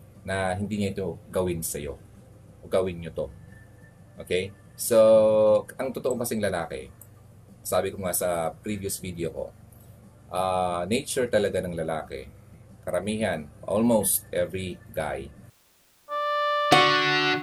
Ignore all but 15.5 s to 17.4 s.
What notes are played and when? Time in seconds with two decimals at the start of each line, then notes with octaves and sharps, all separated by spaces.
16.10 D5
16.72 D3 F#4 F#5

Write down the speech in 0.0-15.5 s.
na hindi niya ito gawin sa iyo. O gawin niyo to. Okay? So, ang totoo kasing lalaki, sabi ko nga sa previous video ko, uh, nature talaga ng lalaki, karamihan, almost every guy,